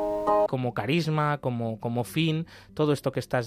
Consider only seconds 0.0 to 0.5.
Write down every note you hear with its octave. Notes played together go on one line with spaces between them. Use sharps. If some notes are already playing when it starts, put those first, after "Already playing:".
Already playing: G#3 D#4
G#3 D#4 D#5